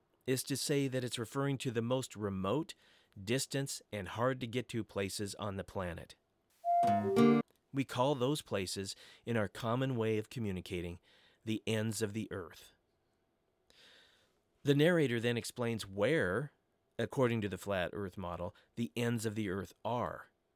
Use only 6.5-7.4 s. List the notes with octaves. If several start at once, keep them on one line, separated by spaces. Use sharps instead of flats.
F5
E2 G#2
G4
D3 A#3